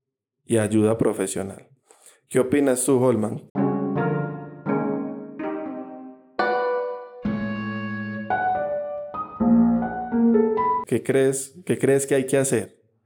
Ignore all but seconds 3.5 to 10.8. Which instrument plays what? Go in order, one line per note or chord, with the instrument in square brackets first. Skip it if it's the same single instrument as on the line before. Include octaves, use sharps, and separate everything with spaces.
[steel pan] C#3 G3 G#3 C4 C#4 F#4
D3 F3 F4 A#4
D#3 G#3 A#3 C4 C#4 D#4
D#4 G4
C4
[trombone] B4 [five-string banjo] D5 F#5
[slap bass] A2 G#3 A3 [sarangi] C#5
[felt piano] F#5
D5
D#6
A#1
F#5
A#3
A4
B5